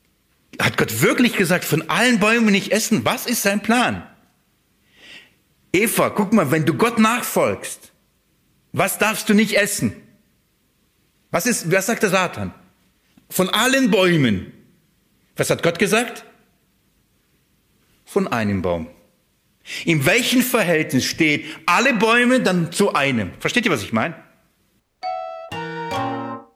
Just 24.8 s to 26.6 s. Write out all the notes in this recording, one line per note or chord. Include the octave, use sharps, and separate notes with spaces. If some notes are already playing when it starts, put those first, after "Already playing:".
E5 F#5
E3 A#4 A#5 F7
A#2 C4 C#4 G5 C#6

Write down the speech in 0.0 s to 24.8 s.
hat Gott wirklich gesagt, von allen Bäumen nicht essen? Was ist sein Plan? Eva, guck mal, wenn du Gott nachfolgst, was darfst du nicht essen? Was ist, was sagt der Satan? Von allen Bäumen. Was hat Gott gesagt? Von einem Baum. In welchem Verhältnis steht alle Bäume dann zu einem? Versteht ihr, was ich meine?